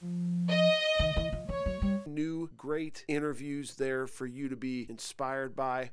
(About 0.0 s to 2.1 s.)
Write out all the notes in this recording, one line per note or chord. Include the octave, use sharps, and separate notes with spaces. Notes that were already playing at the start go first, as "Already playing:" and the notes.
Already playing: F3
D#5
D#3
E3
F3
F3 C#5
F#3
G3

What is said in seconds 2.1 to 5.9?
new great interviews there for you to be inspired by.